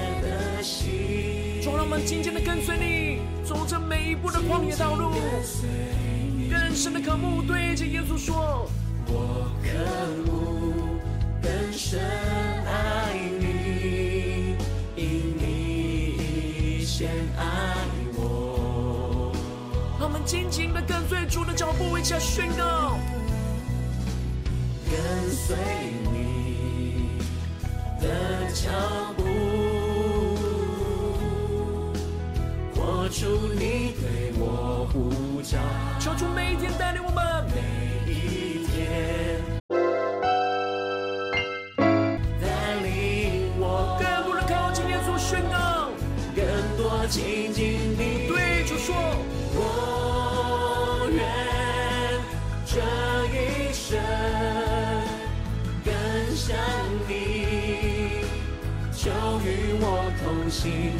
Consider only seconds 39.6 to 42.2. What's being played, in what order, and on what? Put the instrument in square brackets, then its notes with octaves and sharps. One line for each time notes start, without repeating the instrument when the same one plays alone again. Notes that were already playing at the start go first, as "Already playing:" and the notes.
[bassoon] G2 [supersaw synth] F4 C5 E5
[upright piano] F#5 [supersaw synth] E6 G6
[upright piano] C7 F7
[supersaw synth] G#2 F5 D7 [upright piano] C#4 E4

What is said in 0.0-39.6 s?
的心，主，让我们紧紧的跟随你，走着每一步的旷野道路。更深的渴慕，对着耶稣说：我渴慕更深爱你，因你先爱我。让我们紧紧的跟随主的脚步，一起来宣告。跟随你的脚步，活出你对我呼召，求主每一天带领我们，每一天